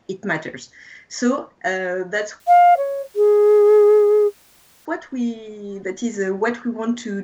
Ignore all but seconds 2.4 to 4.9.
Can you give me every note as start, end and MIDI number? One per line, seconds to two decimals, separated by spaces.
2.48 2.74 77
2.78 3.02 73
3.16 4.27 68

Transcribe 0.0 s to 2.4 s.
it matters. So uh, that's